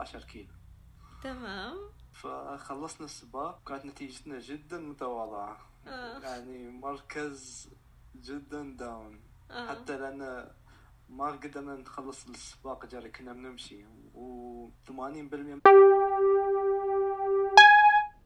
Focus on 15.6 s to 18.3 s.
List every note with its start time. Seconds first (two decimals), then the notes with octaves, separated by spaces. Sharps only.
15.65 G4
17.57 G#5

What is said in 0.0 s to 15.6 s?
عشر كيلو. تمام. فخلصنا السباق كانت نتيجتنا جدا متواضعة. آه. يعني مركز جدا داون آه. حتى لأن ما قدرنا نخلص السباق جري كنا بنمشي. و80% من